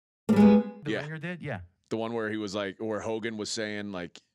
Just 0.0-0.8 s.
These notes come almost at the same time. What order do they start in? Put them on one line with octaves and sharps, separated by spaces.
A#3 G3 G#3 B3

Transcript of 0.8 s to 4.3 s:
The Yeah. Ringer did. Yeah. The one where he was like, where Hogan was saying like,